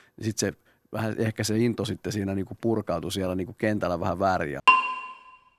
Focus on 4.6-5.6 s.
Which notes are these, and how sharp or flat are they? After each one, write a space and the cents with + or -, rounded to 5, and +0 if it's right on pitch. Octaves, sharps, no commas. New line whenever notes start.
C6 -20